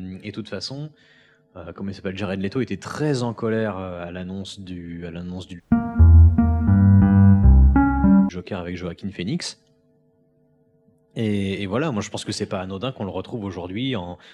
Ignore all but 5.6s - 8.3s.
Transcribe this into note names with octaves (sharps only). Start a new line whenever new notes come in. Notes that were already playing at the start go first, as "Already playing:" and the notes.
A#3
E2
A#3
G2
G2
C2
C#4
G3